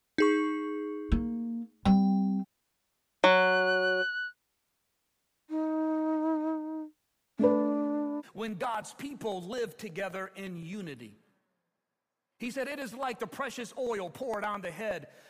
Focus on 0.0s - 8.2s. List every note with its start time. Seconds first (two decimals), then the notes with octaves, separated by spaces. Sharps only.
0.18 D#4 G#4 C#6
1.12 A#3
1.85 G3 C4 G5
3.24 F#3 F#6
5.49 D#4
7.39 A3 D4 B4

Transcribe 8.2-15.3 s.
when God's people live together in unity. He said, It is like the precious oil poured on the head,